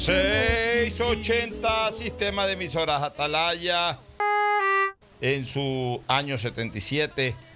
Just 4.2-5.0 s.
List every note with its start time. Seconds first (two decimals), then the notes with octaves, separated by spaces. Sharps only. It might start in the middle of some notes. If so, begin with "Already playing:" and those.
Already playing: G#4
4.60 G4